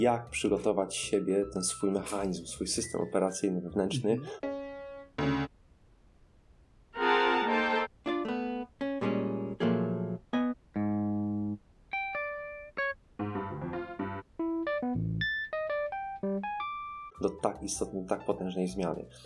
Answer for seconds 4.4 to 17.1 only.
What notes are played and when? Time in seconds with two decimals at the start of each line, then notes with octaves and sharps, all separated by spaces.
4.43 C#4
5.18 D2 C#3
7.01 C4 F4 G#4 A#4 F#5 A5
7.46 A#3 D#4 A4 C5 G5 A5
8.06 D4 F4 D5
8.25 A3 B3
8.81 C#4
9.01 A#2 G3 G#3 C4 C#4
9.60 A#2 F3 F#3 A3 A#3 G#4
10.33 B3 D#5 G#5
10.76 G#2
11.93 G5
12.15 D5
12.78 C#5
13.19 G#2
13.35 G2
13.50 D2
13.62 F2
13.73 F4
13.99 G2
14.39 E4
14.67 D5
14.83 B3
14.95 A1
15.21 A6
15.53 D#5
15.70 D5
15.92 G5
16.23 G3
16.44 G#5
16.60 D6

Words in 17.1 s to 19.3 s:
do tak istotnej, tak potężnej zmiany.